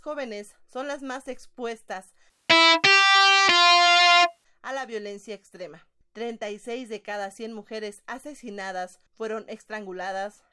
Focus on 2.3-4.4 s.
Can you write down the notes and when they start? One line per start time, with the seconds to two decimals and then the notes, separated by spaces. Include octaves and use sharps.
2.51 E4
2.85 G4
3.49 F4